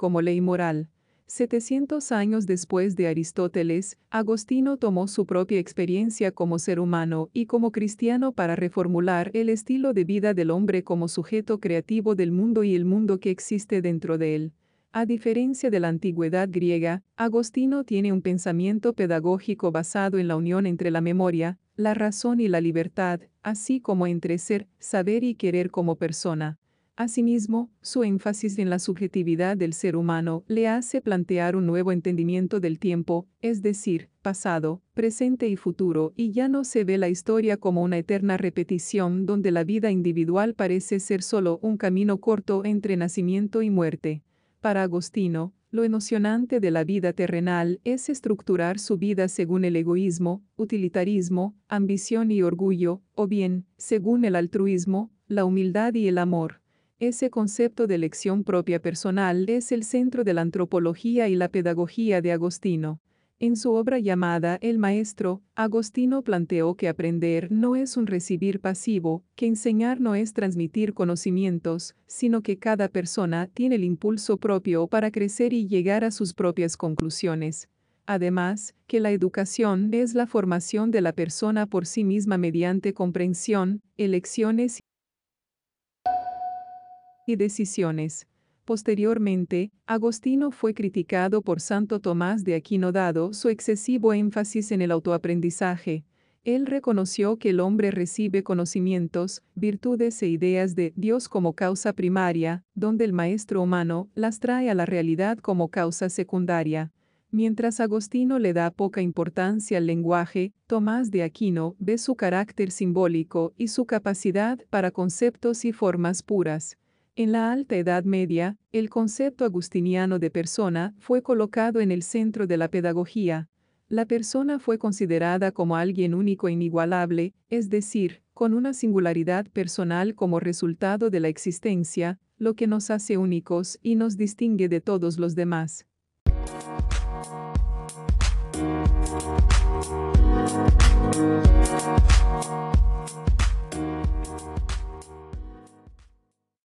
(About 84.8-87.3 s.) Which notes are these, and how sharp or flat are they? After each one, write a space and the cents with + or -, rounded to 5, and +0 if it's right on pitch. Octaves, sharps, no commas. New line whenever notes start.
F#5 -25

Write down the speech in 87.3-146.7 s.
y decisiones. Posteriormente, Agostino fue criticado por Santo Tomás de Aquino dado su excesivo énfasis en el autoaprendizaje. Él reconoció que el hombre recibe conocimientos, virtudes e ideas de Dios como causa primaria, donde el maestro humano las trae a la realidad como causa secundaria. Mientras Agostino le da poca importancia al lenguaje, Tomás de Aquino ve su carácter simbólico y su capacidad para conceptos y formas puras. En la Alta Edad Media, el concepto agustiniano de persona fue colocado en el centro de la pedagogía. La persona fue considerada como alguien único e inigualable, es decir, con una singularidad personal como resultado de la existencia, lo que nos hace únicos y nos distingue de todos los demás.